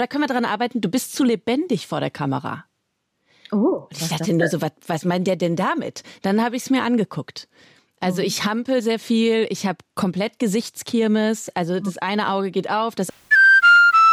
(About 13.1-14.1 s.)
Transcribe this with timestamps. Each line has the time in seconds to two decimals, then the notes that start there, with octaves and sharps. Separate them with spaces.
13.31 A6
13.35 G6
13.62 F6
13.93 E6